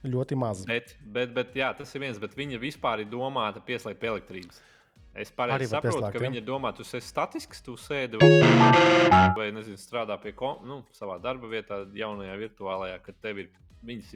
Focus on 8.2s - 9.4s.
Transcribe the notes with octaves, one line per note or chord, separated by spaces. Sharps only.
D#3 F4 G#4 C#5
C3 A#3 E4
A5 D6 G6
E4 F4 C5
F#2 G#5 E6 F6